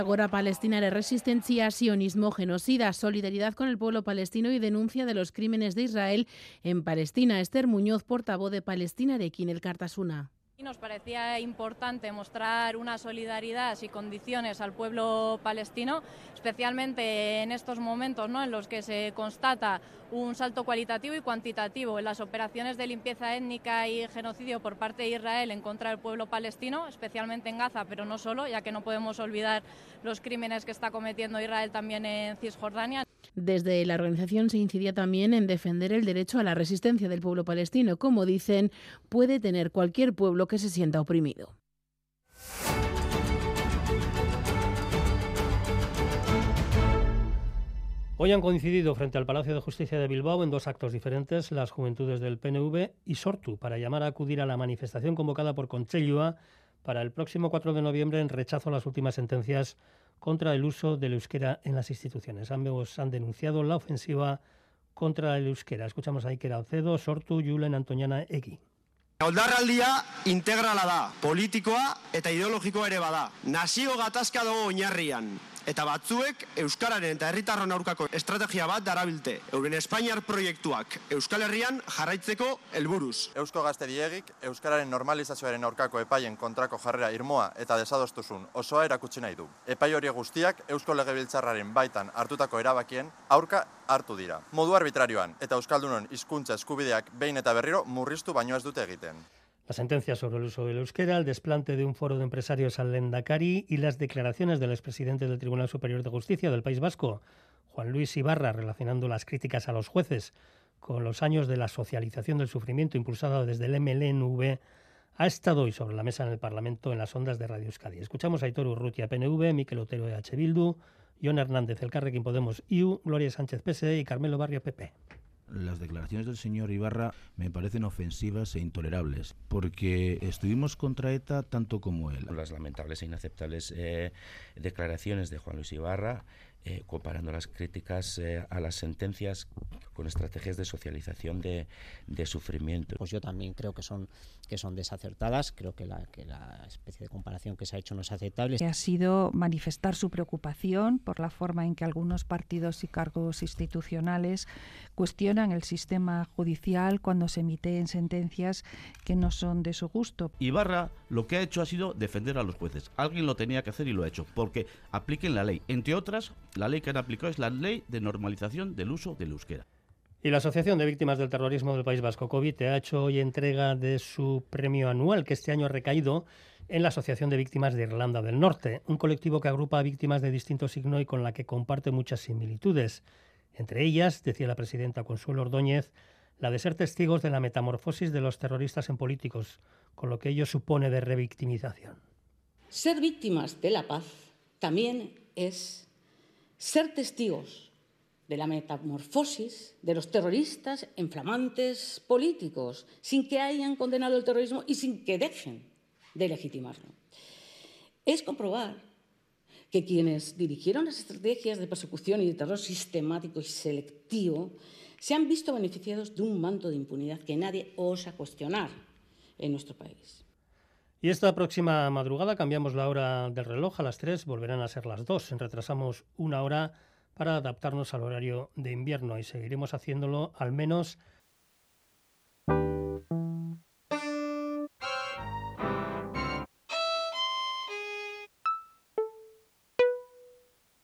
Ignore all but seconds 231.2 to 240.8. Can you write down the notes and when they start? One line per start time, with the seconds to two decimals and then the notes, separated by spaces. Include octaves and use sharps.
232.48 D#2 D4 G4 B4
233.11 E3
233.91 D4
234.81 C5 C#5 G5 E6 F6 C7
235.16 G#1 A#5
235.58 G#1 G#2 C3 E3 G3 G#3
236.13 C#2 D3 C4 E4 F6 C#7
236.69 E5
237.13 C6
237.69 G#4
238.46 E6
238.98 A4
239.79 B4